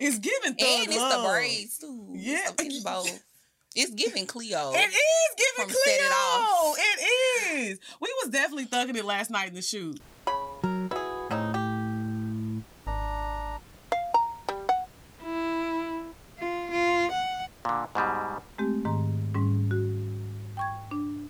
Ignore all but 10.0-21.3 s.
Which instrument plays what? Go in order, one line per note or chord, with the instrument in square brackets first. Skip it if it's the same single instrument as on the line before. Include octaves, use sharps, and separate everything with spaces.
[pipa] C#3 B5
[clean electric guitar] F#3 [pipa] A#4
[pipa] E4 G#4 [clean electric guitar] F#4 B4
[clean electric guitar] A2 [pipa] C#3 C4 D#4
[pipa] G4
[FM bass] G#1 [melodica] D4 A#5
[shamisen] F5
A#5
G3
F#5
[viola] E4
[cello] F4
F4
F#5
[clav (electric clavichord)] A#2 D3
G#2 B2 G3 G#3
[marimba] G#3 A3 C4 G4
G#2 D#3 A#5
G#2 G3 C#4
F#4
G5 C#6 G#6
D4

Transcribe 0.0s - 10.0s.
it's giving thug and it's the braids too. Yeah. It's both. It's giving Cleo. It is giving Cleo. It It is. We was definitely thugging it last night in the shoot.